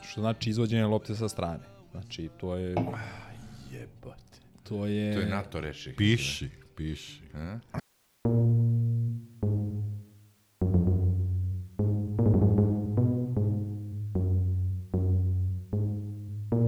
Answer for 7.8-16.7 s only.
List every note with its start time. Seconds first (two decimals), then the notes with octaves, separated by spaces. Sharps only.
8.25 A#2
9.43 G#2
10.62 F#2
10.74 F2
10.87 F#2
11.79 G#2
12.19 A#2
12.26 G#2
12.34 F#2
12.42 G#2
12.58 G#2
12.97 B2
13.37 G#2
14.15 F#2
14.94 F#2
15.73 G#2
16.52 A#2